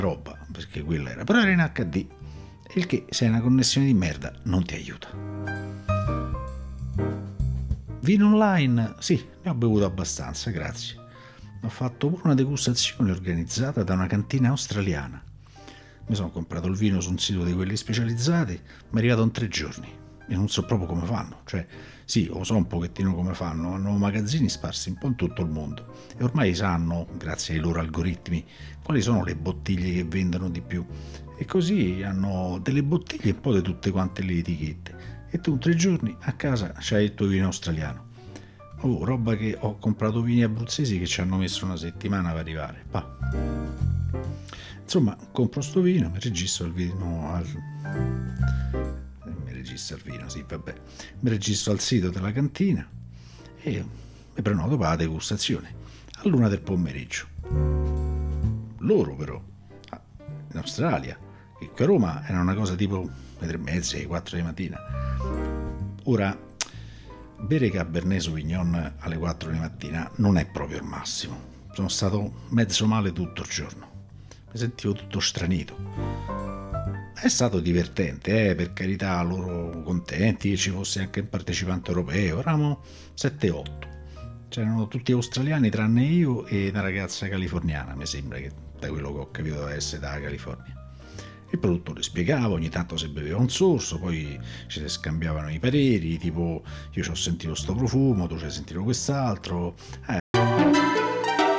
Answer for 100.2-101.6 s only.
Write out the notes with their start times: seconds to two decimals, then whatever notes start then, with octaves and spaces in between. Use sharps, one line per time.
100.34 A#2 F#4 D5 G5 B5 G6
100.57 F3 D4 D#4
100.73 B5 E6 G6 A6 C7
100.95 A4 B4
101.24 G5 A#5
101.39 D#4 G4 E5 F#5 A#5 D6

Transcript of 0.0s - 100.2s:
roba, perché quella era, però era in HD, il che se hai una connessione di merda non ti aiuta. Vino online? Sì, ne ho bevuto abbastanza, grazie. Ho fatto pure una degustazione organizzata da una cantina australiana mi sono comprato il vino su un sito di quelli specializzati, mi è arrivato in tre giorni e non so proprio come fanno. Cioè, sì, lo so un pochettino come fanno, hanno magazzini sparsi un po' in tutto il mondo e ormai sanno, grazie ai loro algoritmi, quali sono le bottiglie che vendono di più. E così hanno delle bottiglie un po' di tutte quante le etichette. E tu in tre giorni a casa c'hai il tuo vino australiano. Oh, roba che ho comprato vini abruzzesi che ci hanno messo una settimana per arrivare. Pa. Insomma, compro sto vino, mi registro il vino al... Mi registro il vino, sì, vabbè. Mi registro al sito della cantina e mi prenoto per la degustazione a luna del pomeriggio. Loro però, ah, in Australia, che qui a Roma era una cosa tipo le tre e mezza, alle quattro di mattina. Ora, bere Cabernet Sauvignon alle 4 di mattina non è proprio il massimo. Sono stato mezzo male tutto il giorno mi sentivo tutto stranito. È stato divertente, eh, per carità, loro contenti che ci fosse anche un partecipante europeo, eravamo 7-8. C'erano tutti australiani tranne io e una ragazza californiana, mi sembra che da quello che ho capito deve essere dalla California. Il produttore spiegava, ogni tanto si beveva un sorso, poi ci si scambiavano i pareri, tipo io ci ho sentito questo profumo, tu ci hai sentito quest'altro, è